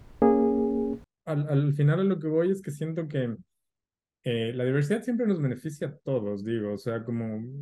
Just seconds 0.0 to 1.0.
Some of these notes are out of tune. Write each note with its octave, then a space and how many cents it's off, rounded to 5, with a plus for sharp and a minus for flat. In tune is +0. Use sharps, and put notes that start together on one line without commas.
A#3 +0 C#4 +0 G#4 -15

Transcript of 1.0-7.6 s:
al, al final a lo que voy es que siento que eh, la diversidad siempre nos beneficia a todos, digo, o sea, como